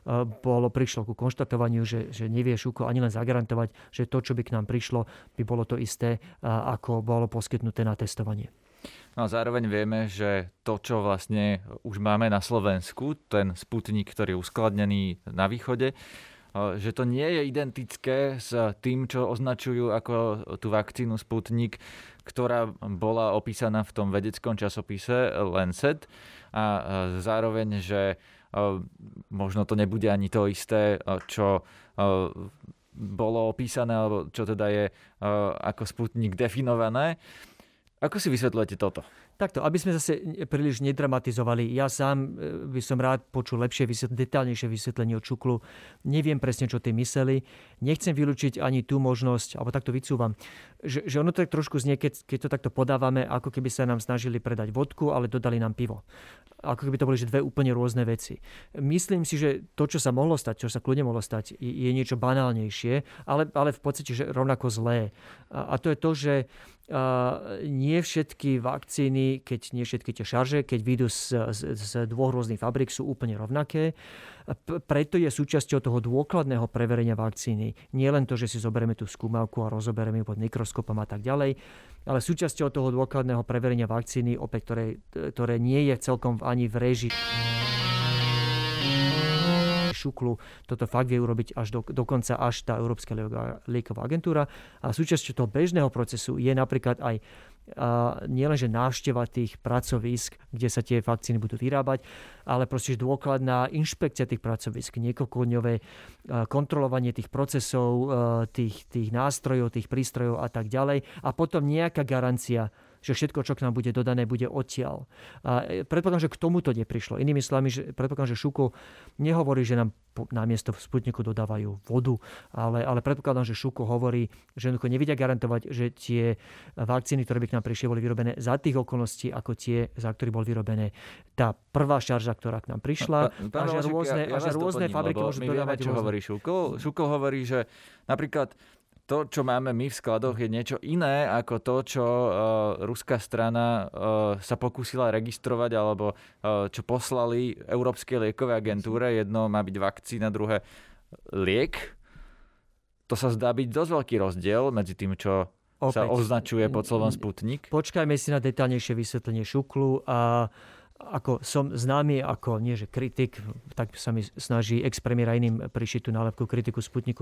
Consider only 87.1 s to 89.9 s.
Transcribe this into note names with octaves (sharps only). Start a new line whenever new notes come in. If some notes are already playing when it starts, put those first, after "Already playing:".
Already playing: A#3
A#2
B2 G#3
F#3
D#3
D#3
C#3 F#3
D#3
F3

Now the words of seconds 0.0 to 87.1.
bolo, prišlo ku konštatovaniu, že, že nevie Šuko ani len zagarantovať, že to, čo by k nám prišlo, by bolo to isté, e, ako bolo poskytnuté na testovanie. No a zároveň vieme, že to, čo vlastne už máme na Slovensku, ten sputnik, ktorý je uskladnený na východe, že to nie je identické s tým, čo označujú ako tú vakcínu Sputnik, ktorá bola opísaná v tom vedeckom časopise Lancet a zároveň, že možno to nebude ani to isté, čo bolo opísané, alebo čo teda je ako Sputnik definované. Ako si vysvetľujete toto? Takto, aby sme zase príliš nedramatizovali, ja sám e, by som rád počul lepšie, detálnejšie vysvetlenie od Čuklu. Neviem presne, čo tým mysleli. Nechcem vylúčiť ani tú možnosť, alebo takto vycúvam, že, že ono tak trošku znie, keď, keď to takto podávame, ako keby sa nám snažili predať vodku, ale dodali nám pivo ako keby to boli že dve úplne rôzne veci. Myslím si, že to, čo sa mohlo stať, čo sa kľudne mohlo stať, je niečo banálnejšie, ale, ale v podstate že rovnako zlé. A, a to je to, že nie všetky vakcíny, keď nie všetky tie šarže, keď vyjdú z, z, z dvoch rôznych fabrik, sú úplne rovnaké. Preto je súčasťou toho dôkladného preverenia vakcíny nie len to, že si zoberieme tú skúmavku a rozoberieme ju pod mikroskopom a tak ďalej, ale súčasťou toho dôkladného preverenia vakcíny, opäť, ktoré, ktoré nie je celkom ani v režii